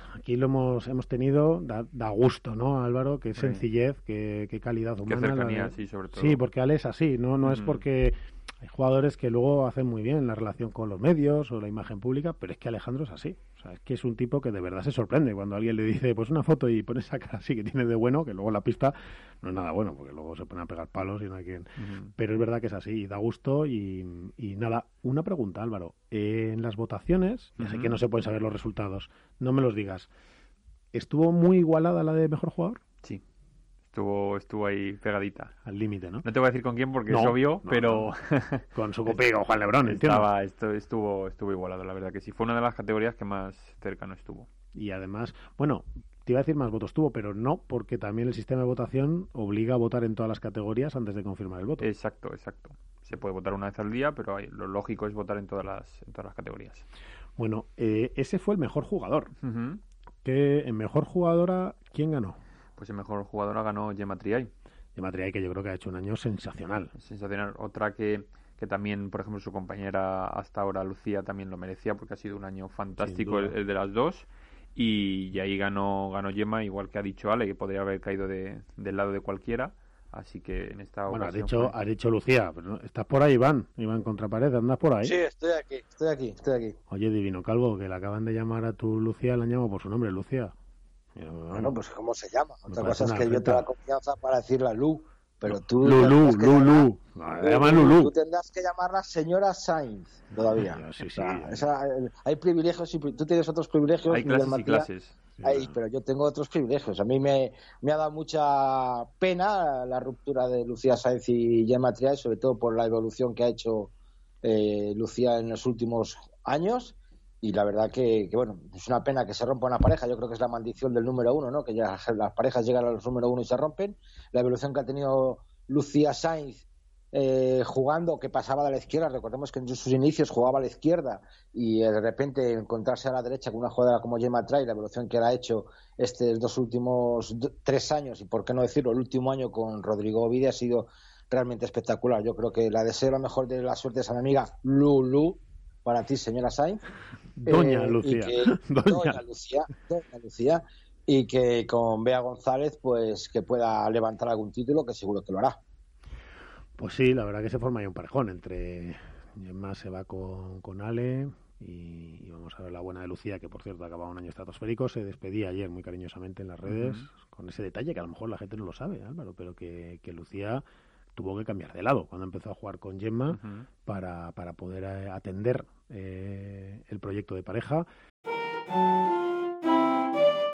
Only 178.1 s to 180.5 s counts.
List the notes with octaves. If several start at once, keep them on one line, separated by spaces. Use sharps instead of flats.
A#4
F#3 A5
F4
C4 E4
D5